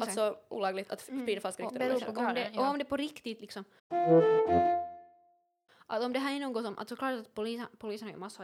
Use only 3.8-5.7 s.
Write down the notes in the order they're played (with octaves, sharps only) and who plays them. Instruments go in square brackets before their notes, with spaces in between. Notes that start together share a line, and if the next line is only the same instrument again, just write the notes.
[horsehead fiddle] F4
[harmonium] E3
[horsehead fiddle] A4
[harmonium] F2 [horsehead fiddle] F4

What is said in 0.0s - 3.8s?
alltså olagligt att sprida falska och, rykten själv. på om det, och om det på riktigt liksom,